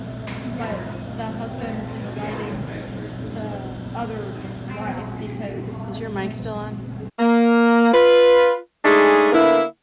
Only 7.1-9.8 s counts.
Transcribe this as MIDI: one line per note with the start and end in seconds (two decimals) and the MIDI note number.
7.19 7.93 58
7.93 8.57 65
7.93 8.57 71
8.85 9.30 56
8.85 9.30 57
8.85 9.30 62
8.85 9.30 63
8.85 9.30 68
9.32 9.63 50
9.32 9.63 58
9.32 9.63 59
9.32 9.63 64